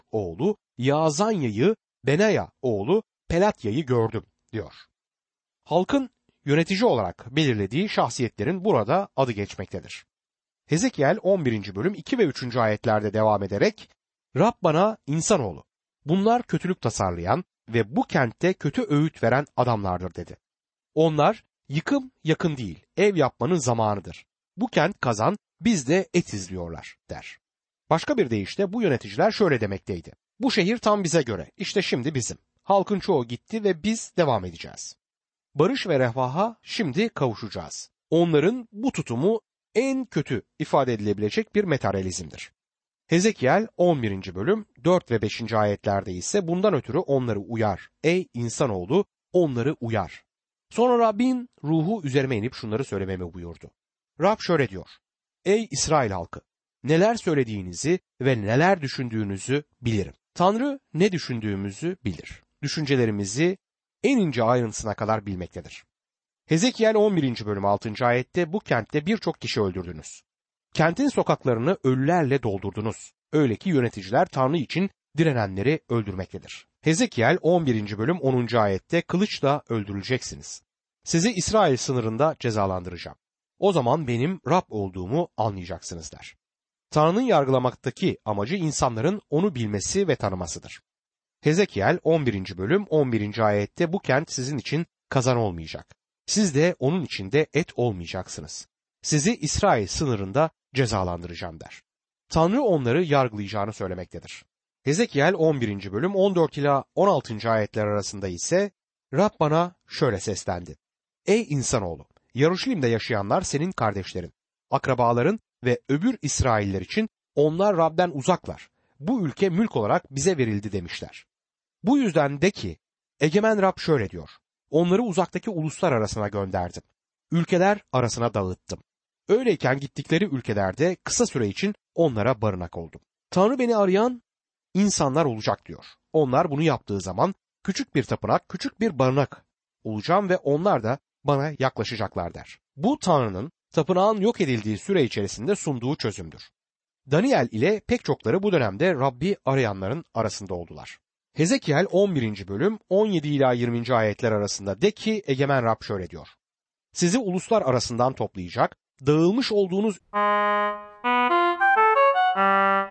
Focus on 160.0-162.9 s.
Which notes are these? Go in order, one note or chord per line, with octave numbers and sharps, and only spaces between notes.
G#3
B3
F4
G5
A4
C#5
F#5
G3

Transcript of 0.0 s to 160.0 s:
oğlu Yazanya'yı Benaya oğlu Pelatya'yı gördüm diyor. Halkın yönetici olarak belirlediği şahsiyetlerin burada adı geçmektedir. Hezekiel 11. bölüm 2 ve 3. ayetlerde devam ederek Rab bana insanoğlu bunlar kötülük tasarlayan ve bu kentte kötü öğüt veren adamlardır dedi. Onlar yıkım yakın değil ev yapmanın zamanıdır. Bu kent kazan biz de et izliyorlar der. Başka bir deyişle bu yöneticiler şöyle demekteydi. Bu şehir tam bize göre işte şimdi bizim. Halkın çoğu gitti ve biz devam edeceğiz. Barış ve refaha şimdi kavuşacağız. Onların bu tutumu en kötü ifade edilebilecek bir materyalizmdir. Hezekiel 11. bölüm 4 ve 5. ayetlerde ise bundan ötürü onları uyar. Ey insanoğlu onları uyar. Sonra Rabbin ruhu üzerime inip şunları söylememi buyurdu. Rab şöyle diyor. Ey İsrail halkı neler söylediğinizi ve neler düşündüğünüzü bilirim. Tanrı ne düşündüğümüzü bilir. Düşüncelerimizi en ince ayrıntısına kadar bilmektedir. Hezekiel 11. bölüm 6. ayette bu kentte birçok kişi öldürdünüz. Kentin sokaklarını ölülerle doldurdunuz. Öyle ki yöneticiler Tanrı için direnenleri öldürmektedir. Hezekiel 11. bölüm 10. ayette kılıçla öldürüleceksiniz. Sizi İsrail sınırında cezalandıracağım. O zaman benim Rab olduğumu anlayacaksınız der. Tanrı'nın yargılamaktaki amacı insanların onu bilmesi ve tanımasıdır. Hezekiel 11. bölüm 11. ayette bu kent sizin için kazan olmayacak. Siz de onun içinde et olmayacaksınız. Sizi İsrail sınırında cezalandıracağım der. Tanrı onları yargılayacağını söylemektedir. Hezekiel 11. bölüm 14 ila 16. ayetler arasında ise Rab bana şöyle seslendi. Ey insanoğlu! Yaruşilim'de yaşayanlar senin kardeşlerin, akrabaların ve öbür İsrailler için onlar Rab'den uzaklar. Bu ülke mülk olarak bize verildi demişler. Bu yüzden de ki Egemen Rab şöyle diyor. Onları uzaktaki uluslar arasına gönderdim. Ülkeler arasına dağıttım. Öyleyken gittikleri ülkelerde kısa süre için onlara barınak oldum. Tanrı beni arayan insanlar olacak diyor. Onlar bunu yaptığı zaman küçük bir tapınak, küçük bir barınak olacağım ve onlar da bana yaklaşacaklar der. Bu Tanrı'nın tapınağın yok edildiği süre içerisinde sunduğu çözümdür. Daniel ile pek çokları bu dönemde Rabbi arayanların arasında oldular. Hezekiel 11. bölüm 17 ila 20. ayetler arasında de ki Egemen Rab şöyle diyor. Sizi uluslar arasından toplayacak, dağılmış olduğunuz